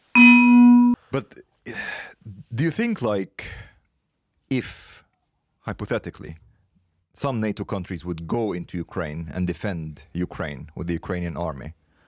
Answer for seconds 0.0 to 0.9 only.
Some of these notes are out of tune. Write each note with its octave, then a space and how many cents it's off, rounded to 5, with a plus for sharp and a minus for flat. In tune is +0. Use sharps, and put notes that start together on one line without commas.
B3 -30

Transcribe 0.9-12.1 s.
But eh, do you think like if hypothetically some NATO countries would go into Ukraine and defend Ukraine with the Ukrainian army,